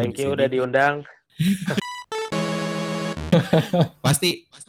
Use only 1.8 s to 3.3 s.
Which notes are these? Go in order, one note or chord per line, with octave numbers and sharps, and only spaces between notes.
B5
A4
E3 G#3 C#5
D#2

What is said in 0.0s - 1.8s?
Thank di you udah diundang.